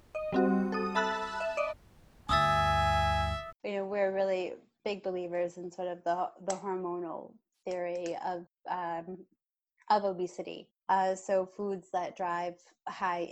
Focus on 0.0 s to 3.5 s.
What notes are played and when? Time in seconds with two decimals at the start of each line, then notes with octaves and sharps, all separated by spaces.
0.15 D#5
0.32 G3 C4 F#4
0.72 A4 D#6
0.95 E5 A5 B5 E6 F#6 A6
1.40 E5
1.57 D5 D#5
2.29 D2 G2 E5 G#5 D#6 E6 A6